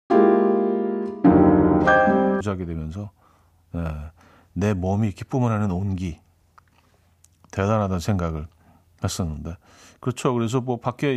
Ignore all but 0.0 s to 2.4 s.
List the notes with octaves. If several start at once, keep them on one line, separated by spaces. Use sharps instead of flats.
G#3 A#3 E4 F4 G4
F#1 D#2 D3 D#3 F3 F#3
C5 D#5 G5 D6 G6 G#6
G3 C4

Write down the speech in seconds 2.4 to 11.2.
자게 되면서 네, 내 몸이 이렇게 뿜어내는 온기 대단하다는 생각을 했었는데 그렇죠. 그래서 뭐 밖에